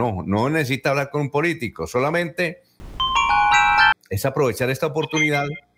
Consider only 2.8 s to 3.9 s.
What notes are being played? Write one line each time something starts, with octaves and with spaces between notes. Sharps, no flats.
C6
A#5 C#6 D7
G#5 F#6
A#5 E6 G6 B6 D7 E7
A5 F6 G6 A6 G7